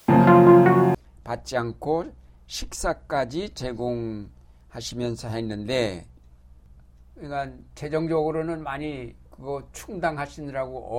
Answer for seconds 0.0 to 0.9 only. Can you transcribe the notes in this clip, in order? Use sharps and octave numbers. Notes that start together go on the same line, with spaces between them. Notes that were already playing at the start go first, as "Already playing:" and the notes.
F#2 C#3 F3 A#3
F4
F4
F#4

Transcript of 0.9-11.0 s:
받지 않고 식사까지 제공하시면서 했는데 그러니까 재정적으로는 많이 그거 충당하시느라고